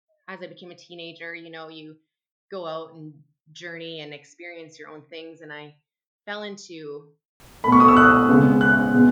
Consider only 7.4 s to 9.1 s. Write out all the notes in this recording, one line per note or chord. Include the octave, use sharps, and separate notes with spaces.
B2 A3 B5
C#6
D#6
E6
F#6
C#3 G#3 B3
F#6
B2 G#3 B3